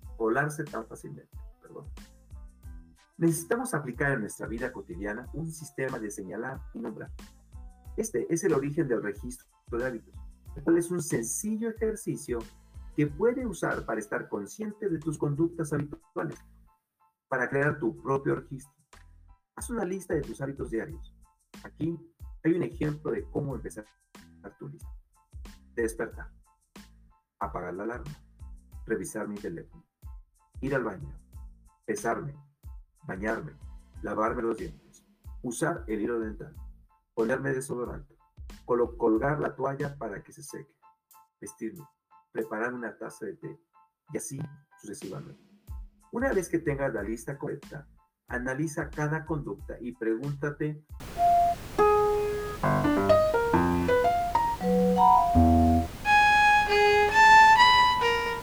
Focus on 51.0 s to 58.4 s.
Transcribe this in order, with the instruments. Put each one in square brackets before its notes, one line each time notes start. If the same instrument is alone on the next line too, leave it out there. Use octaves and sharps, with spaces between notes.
[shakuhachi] F5
[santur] G#4
[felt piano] G1
D4
G2
D#5
A#4
F2
B4
F5
A#5
[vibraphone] F#3 B4
F#5 A#5 B5
F5
[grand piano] E2
[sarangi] G#5
G#4
A5
B5
A#4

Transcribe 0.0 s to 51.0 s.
colarse tan fácilmente, perdón. Necesitamos aplicar en nuestra vida cotidiana un sistema de señalar y nombrar. Este es el origen del registro de hábitos, el cual es un sencillo ejercicio que puede usar para estar consciente de tus conductas habituales, para crear tu propio registro. Haz una lista de tus hábitos diarios. Aquí hay un ejemplo de cómo empezar tu lista. Despertar. Apagar la alarma. Revisar mi teléfono. Ir al baño. Pesarme. Bañarme. Lavarme los dientes. Usar el hilo dental. Ponerme desodorante. colgar la toalla para que se seque. Vestirme. Preparar una taza de té. Y así sucesivamente. Una vez que tengas la lista correcta, analiza cada conducta y pregúntate